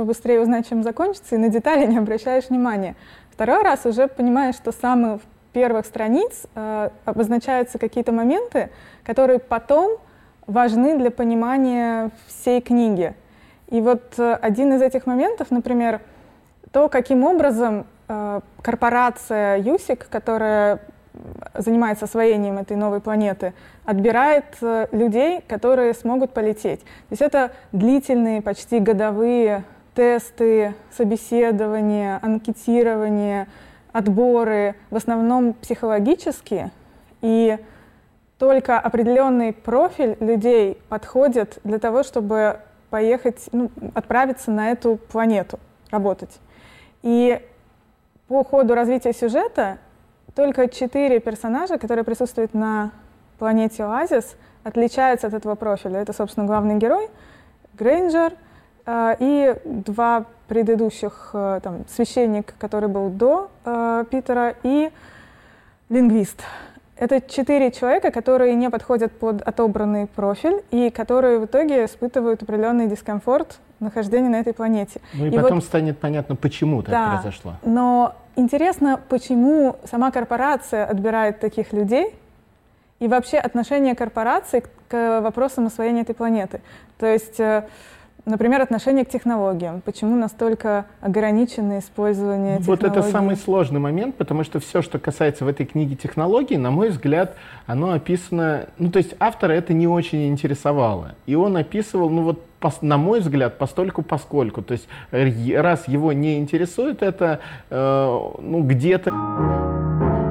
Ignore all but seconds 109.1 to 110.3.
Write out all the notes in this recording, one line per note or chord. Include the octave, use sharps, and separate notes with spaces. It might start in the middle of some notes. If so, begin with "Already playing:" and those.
Already playing: A2 G#3 D#4 G#4 D#6
D#2 D#3 F#3 C#4
C#2 C#3 F#3 A3